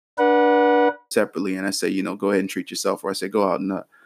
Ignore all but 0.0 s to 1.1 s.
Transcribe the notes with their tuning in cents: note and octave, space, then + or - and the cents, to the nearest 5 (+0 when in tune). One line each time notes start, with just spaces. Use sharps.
D4 +0 B4 -35 F#5 -5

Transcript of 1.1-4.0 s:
separately, and I say you know go ahead and treat yourself, or I say go out and uh,